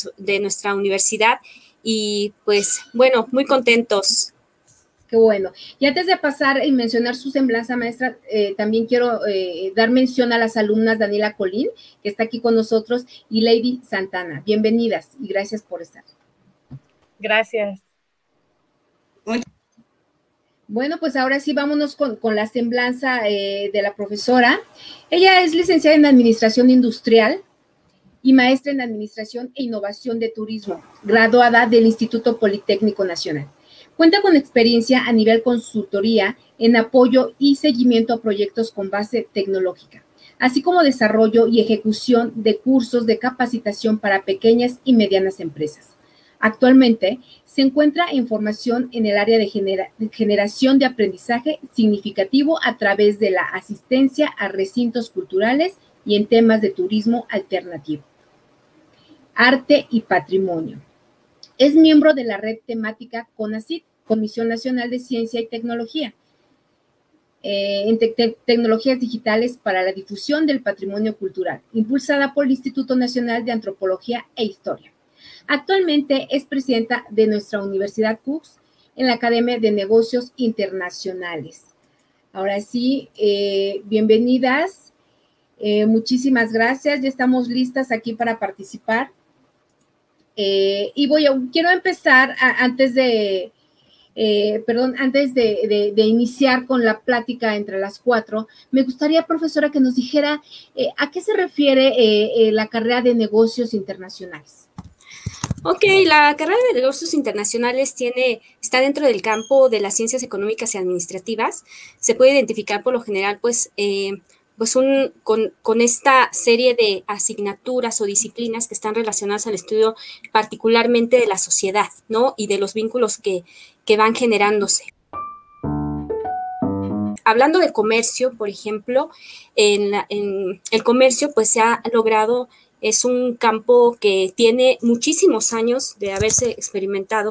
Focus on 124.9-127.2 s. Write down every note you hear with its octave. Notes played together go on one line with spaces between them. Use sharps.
D6
D2
A4
F#5
G2
G#2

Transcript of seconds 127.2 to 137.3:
Hablando de comercio, por ejemplo, en, en el comercio, pues se ha logrado es un campo que tiene muchísimos años de haberse experimentado.